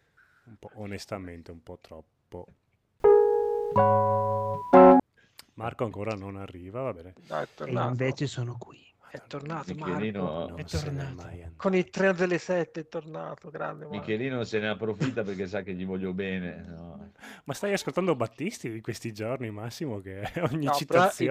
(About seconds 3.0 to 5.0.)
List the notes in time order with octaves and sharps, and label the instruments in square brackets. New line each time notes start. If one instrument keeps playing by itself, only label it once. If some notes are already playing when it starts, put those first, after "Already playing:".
[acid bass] G#4 [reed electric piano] A#4 G#5
[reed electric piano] G#2 C#5 F#5 [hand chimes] B5
[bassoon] F#3 [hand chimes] C4 F#5 G#5 [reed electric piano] F5 C6 E6